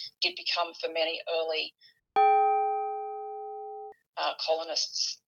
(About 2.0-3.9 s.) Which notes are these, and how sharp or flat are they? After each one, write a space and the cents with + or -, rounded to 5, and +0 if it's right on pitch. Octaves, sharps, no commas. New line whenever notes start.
G#4 +30 G5 +0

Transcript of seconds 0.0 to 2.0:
did become for many early